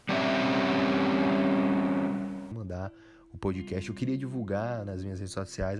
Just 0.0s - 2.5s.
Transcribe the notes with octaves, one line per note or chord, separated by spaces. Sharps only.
G3 C4 C#4 G4 E5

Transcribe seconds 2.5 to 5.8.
mandar o podcast, eu queria divulgar nas minhas redes sociais,